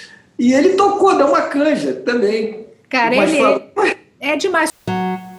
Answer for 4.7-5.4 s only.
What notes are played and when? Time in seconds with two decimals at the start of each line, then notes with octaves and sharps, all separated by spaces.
4.87 F#3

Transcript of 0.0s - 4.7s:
E ele tocou, deu uma canja também. Cara, ele é demais.